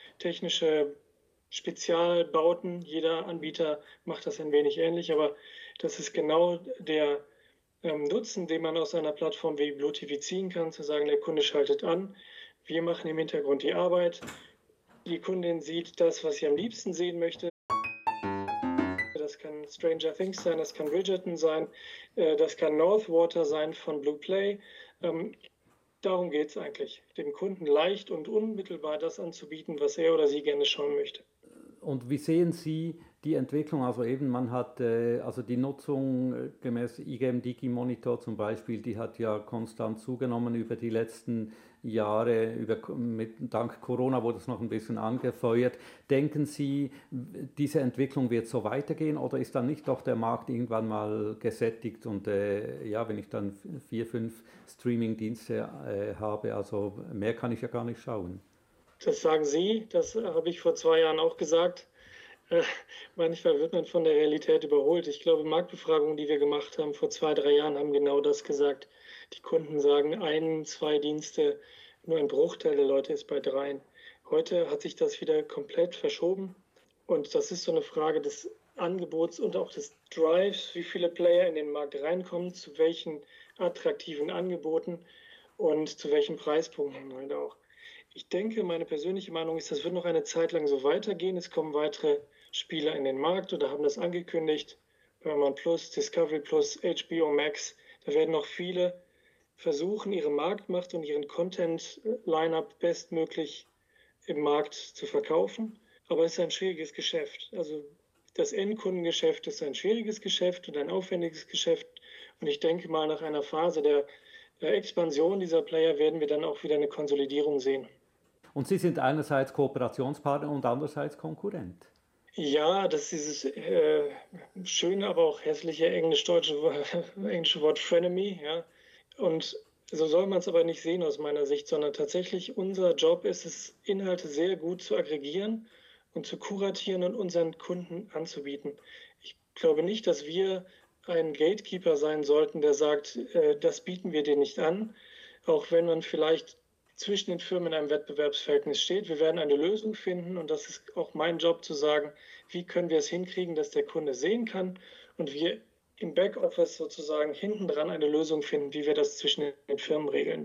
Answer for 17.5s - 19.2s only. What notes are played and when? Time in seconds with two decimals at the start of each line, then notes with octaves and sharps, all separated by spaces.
17.70 C#6
17.84 D#7
18.07 A5
18.23 G2
18.48 G#5
18.62 F2
18.78 F#2
18.98 B6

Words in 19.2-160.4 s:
Das kann Stranger Things sein, das kann Bridgerton sein, äh, das kann Northwater sein von Blue Play. Darum geht es eigentlich, dem Kunden leicht und unmittelbar das anzubieten, was er oder sie gerne schauen möchte. Und wie sehen Sie die Entwicklung? Also eben, man hat, äh, also die Nutzung äh, gemäß IGM Digi Monitor zum Beispiel, die hat ja konstant zugenommen über die letzten Jahre, über, mit, dank Corona wurde es noch ein bisschen angefeuert. Denken Sie, diese Entwicklung wird so weitergehen oder ist dann nicht doch der Markt irgendwann mal gesättigt und äh, ja, wenn ich dann vier, fünf Streaming-Dienste äh, habe, also mehr kann ich ja gar nicht schauen? Das sagen Sie, das habe ich vor zwei Jahren auch gesagt. Äh, manchmal wird man von der Realität überholt. Ich glaube, Marktbefragungen, die wir gemacht haben vor zwei, drei Jahren, haben genau das gesagt. Die Kunden sagen, ein, zwei Dienste, nur ein Bruchteil der Leute ist bei dreien. Heute hat sich das wieder komplett verschoben. Und das ist so eine Frage des Angebots und auch des Drives, wie viele Player in den Markt reinkommen, zu welchen attraktiven Angeboten und zu welchen Preispunkten halt auch. Ich denke, meine persönliche Meinung ist, das wird noch eine Zeit lang so weitergehen. Es kommen weitere Spieler in den Markt oder haben das angekündigt. Paramount Plus, Discovery Plus, HBO Max. Da werden noch viele versuchen, ihre Marktmacht und ihren Content-Lineup bestmöglich im Markt zu verkaufen. Aber es ist ein schwieriges Geschäft. Also das Endkundengeschäft ist ein schwieriges Geschäft und ein aufwendiges Geschäft. Und ich denke mal, nach einer Phase der Expansion dieser Player werden wir dann auch wieder eine Konsolidierung sehen. Und Sie sind einerseits Kooperationspartner und andererseits Konkurrent. Ja, das ist dieses äh, schöne, aber auch hässliche englisch-deutsche englische Wort Frenemy. Ja. Und so soll man es aber nicht sehen aus meiner Sicht, sondern tatsächlich unser Job ist es, Inhalte sehr gut zu aggregieren und zu kuratieren und unseren Kunden anzubieten. Ich glaube nicht, dass wir ein Gatekeeper sein sollten, der sagt, äh, das bieten wir dir nicht an, auch wenn man vielleicht zwischen den Firmen in einem Wettbewerbsverhältnis steht. Wir werden eine Lösung finden und das ist auch mein Job zu sagen, wie können wir es hinkriegen, dass der Kunde sehen kann und wir im Backoffice sozusagen hinten dran eine Lösung finden, wie wir das zwischen den Firmen regeln.